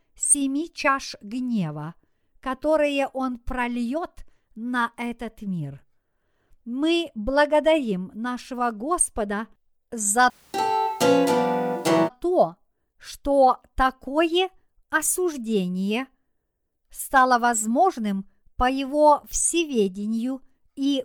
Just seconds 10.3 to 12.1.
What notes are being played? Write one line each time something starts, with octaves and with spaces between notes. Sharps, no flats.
G4 A4
F3 C#4 B4
F3 G3 B3 D4
A#2 E3 F#3 G3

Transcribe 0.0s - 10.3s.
семи чаш гнева, которые Он прольет на этот мир. Мы благодарим нашего Господа за